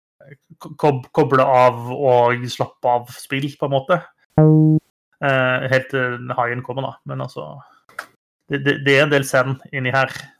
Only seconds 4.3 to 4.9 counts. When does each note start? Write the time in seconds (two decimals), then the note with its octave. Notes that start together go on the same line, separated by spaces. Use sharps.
4.38 D#3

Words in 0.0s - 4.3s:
koble av og slappe av spill, på en måte.